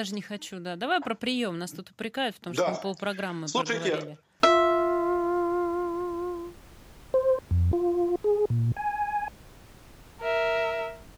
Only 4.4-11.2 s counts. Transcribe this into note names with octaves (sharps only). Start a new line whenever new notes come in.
F4 E5
C5
F2
F4
G#4
A#2
G#5
A#4 E5